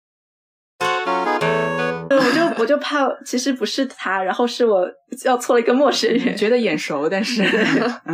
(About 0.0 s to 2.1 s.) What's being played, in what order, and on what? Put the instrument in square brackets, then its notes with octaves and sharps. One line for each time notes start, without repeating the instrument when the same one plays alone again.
[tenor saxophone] F#4 [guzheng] A4 C#5 F#5 [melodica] C5
[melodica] F#3 C#4 [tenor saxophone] F4
[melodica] B3 D#4 G#4
[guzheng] E2 [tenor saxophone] A3 [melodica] C#5
[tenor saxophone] B3